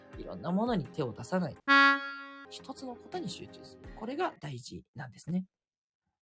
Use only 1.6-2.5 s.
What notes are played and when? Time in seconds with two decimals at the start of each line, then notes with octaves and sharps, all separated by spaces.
1.68 C#4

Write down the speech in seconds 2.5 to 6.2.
一つのことに集中する。これが大事なんですね。